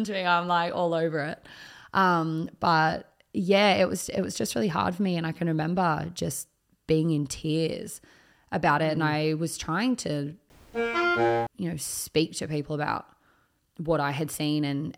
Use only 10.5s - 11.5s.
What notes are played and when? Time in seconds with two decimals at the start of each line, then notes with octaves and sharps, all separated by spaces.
10.74 A#3
10.94 F4
11.16 A#2